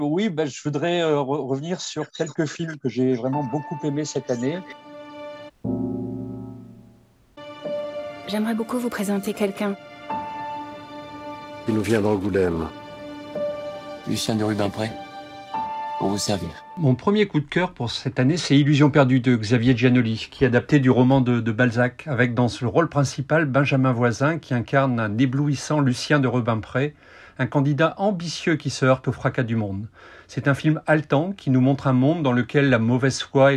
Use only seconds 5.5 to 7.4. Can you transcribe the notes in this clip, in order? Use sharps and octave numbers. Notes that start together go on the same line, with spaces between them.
C2 A#2 F#3